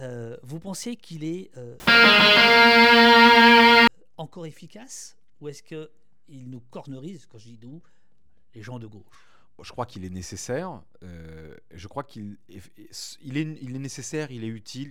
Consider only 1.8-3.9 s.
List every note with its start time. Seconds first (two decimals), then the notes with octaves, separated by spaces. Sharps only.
1.88 A#3
2.04 G#3
2.21 G#3
2.37 A#3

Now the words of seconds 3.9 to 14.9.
encore efficace ou est-ce qu'il nous cornerise, quand je dis nous, les gens de gauche je crois qu'il est nécessaire. Euh, je crois qu'il il est, nécessaire, il est utile.